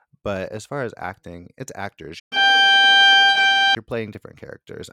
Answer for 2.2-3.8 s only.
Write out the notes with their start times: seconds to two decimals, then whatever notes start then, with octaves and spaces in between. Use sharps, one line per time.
2.35 G5
3.38 G5